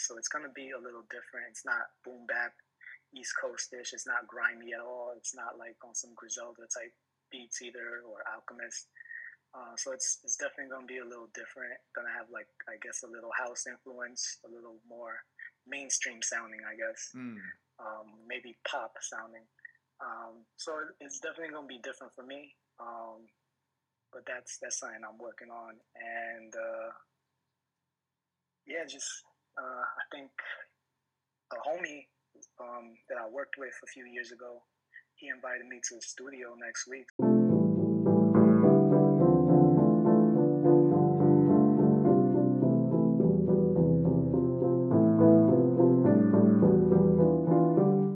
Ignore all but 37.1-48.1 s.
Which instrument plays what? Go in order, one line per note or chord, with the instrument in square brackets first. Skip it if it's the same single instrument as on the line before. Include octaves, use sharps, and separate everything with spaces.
[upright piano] C3 F3 A3 D4
A2 E3 G3
A2 E3 G3
A2 E3 G3
A2 E3 G3
D3 G3 B3 E4 G4
D3 G3 B3 E4 G4
E2 D3 F3 C4
E2 D3 F3 C4
E3 A3 D4 F4
E3 A3 D4 F4
D3 F3 B3 D4
D3 F3 B3 D4
G2 D3 F3
G2 D3 F3
G2 D3 A3 D4 F4
G2 D3 A3 D4 F4
C3 G3 D4 F4
C3 G3 D4 F4
C3 E3 A3 E4
C3 E3 A3 E4
E2 B2 G3 B3
E2 B2 G3 B3
E2 C3 E3
E2 C3 E3
C3 F3 C4
C3 F3 C4
A2 E3 B3 E4
A2 E3 B3 E4
C3 F3 B3
C3 F3 B3
A2 G3 D4
A2 G3 D4
E2 B2 G3 B3
E2 B2 G3 B3
E3 B3 D4 F4
E3 B3 D4 F4
D3 G3 D4 G4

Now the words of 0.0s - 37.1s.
So it's gonna be a little different. It's not boom bap, East Coastish. It's not grimy at all. It's not like on some Griselda type beats either or Alchemist. Uh, so it's it's definitely gonna be a little different. Gonna have like I guess a little house influence, a little more mainstream sounding, I guess. Mm. Um, maybe pop sounding. Um, so it's definitely gonna be different for me. Um, but that's that's something I'm working on, and uh, yeah, just uh, I think a homie um, that I worked with a few years ago, he invited me to the studio next week.